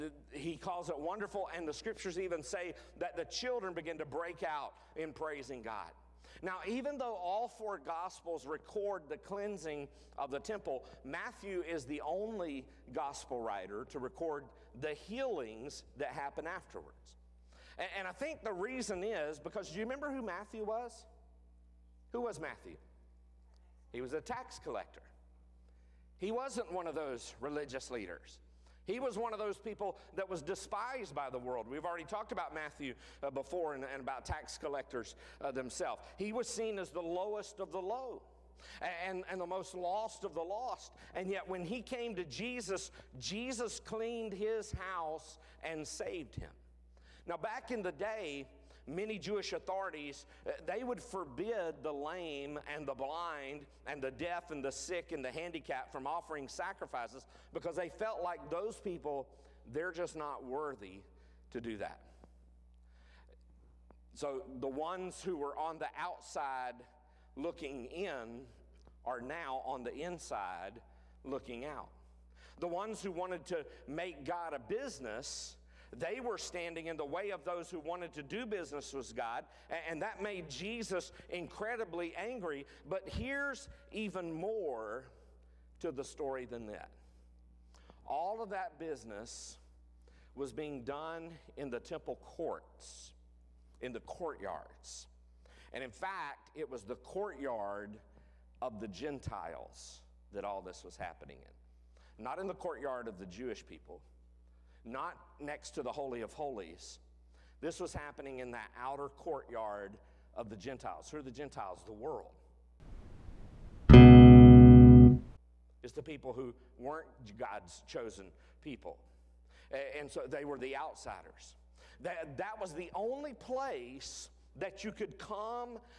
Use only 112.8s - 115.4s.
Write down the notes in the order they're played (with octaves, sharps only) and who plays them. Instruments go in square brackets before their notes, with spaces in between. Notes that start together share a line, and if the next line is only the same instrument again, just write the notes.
[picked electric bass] C#2 B2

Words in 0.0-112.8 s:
he calls it wonderful, and the scriptures even say that the children begin to break out in praising God. Now, even though all four Gospels record the cleansing of the temple, Matthew is the only Gospel writer to record the healings that happen afterwards. And, and I think the reason is because do you remember who Matthew was? Who was Matthew? He was a tax collector. He wasn't one of those religious leaders. He was one of those people that was despised by the world. We've already talked about Matthew uh, before and, and, about tax collectors uh, themselves. He was seen as the lowest of the low. And, and the most lost of the lost. And yet, when he came to Jesus, Jesus cleaned his house and saved him. Now, back in the day, many Jewish authorities, uh, they would forbid the lame and the blind and the deaf and the sick and the handicapped from offering sacrifices because they felt like those people, they're just not worthy to do that. So the ones who were on the outside looking in are now on the inside looking out. The ones who wanted to make God a business they were standing in the way of those who wanted to do business with God, and that made Jesus incredibly angry. But here's even more to the story than that. All of that business was being done in the temple courts, in the courtyards. And in fact, it was the courtyard of the Gentiles that all this was happening in. Not in the courtyard of the Jewish people, not next to the Holy of Holies. This was happening in that outer courtyard of the Gentiles. Who are the Gentiles? The world.